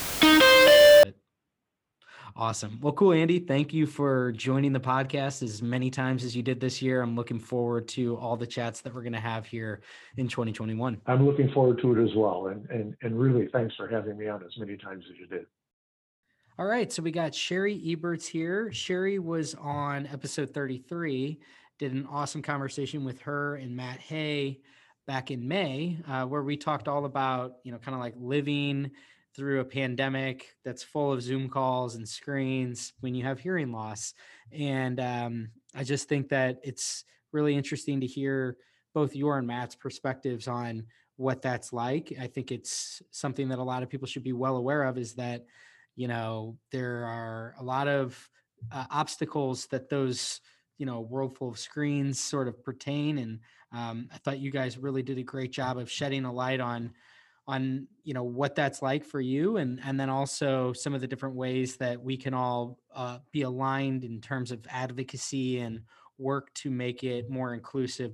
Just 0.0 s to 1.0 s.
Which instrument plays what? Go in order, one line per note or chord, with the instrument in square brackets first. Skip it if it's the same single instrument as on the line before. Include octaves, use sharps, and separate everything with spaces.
[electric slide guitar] D#4
C5
D5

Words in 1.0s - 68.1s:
it. Awesome. Well, cool, Andy. Thank you for joining the podcast as many times as you did this year. I'm looking forward to all the chats that we're going to have here in 2021. I'm looking forward to it as well. And, and, and really, thanks for having me on as many times as you did. All right, so we got Shari Eberts here. Shari was on episode 33, did an awesome conversation with her and Matt Hay back in May, uh, where we talked all about, you know, kind of like living through a pandemic that's full of Zoom calls and screens when you have hearing loss. And um, I just think that it's really interesting to hear both your and Matt's perspectives on what that's like. I think it's something that a lot of people should be well aware of is that you know there are a lot of uh, obstacles that those you know world full of screens sort of pertain and um, i thought you guys really did a great job of shedding a light on on you know what that's like for you and and then also some of the different ways that we can all uh, be aligned in terms of advocacy and work to make it more inclusive